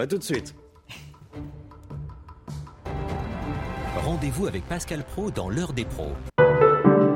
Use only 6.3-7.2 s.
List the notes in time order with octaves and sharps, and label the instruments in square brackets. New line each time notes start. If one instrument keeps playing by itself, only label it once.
[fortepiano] D2 B4
A4
D3 G3